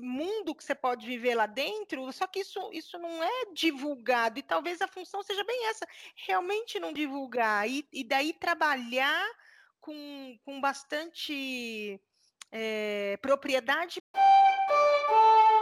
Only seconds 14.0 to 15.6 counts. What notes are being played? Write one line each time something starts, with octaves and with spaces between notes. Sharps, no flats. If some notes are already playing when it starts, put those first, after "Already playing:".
G5
D5
A4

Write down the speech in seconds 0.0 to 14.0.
mundo que você pode viver lá dentro, só que isso, isso não é divulgado, e talvez a função seja bem essa, realmente não divulgar, e, e daí trabalhar com, com bastante é, propriedade